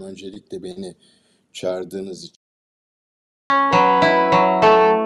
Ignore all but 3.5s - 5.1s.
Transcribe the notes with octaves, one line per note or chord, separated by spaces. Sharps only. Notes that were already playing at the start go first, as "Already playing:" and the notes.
Already playing: C#4
F#3 B4
E4
F#3
A3 A4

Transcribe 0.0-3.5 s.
öncelikle beni çağırdığınız için.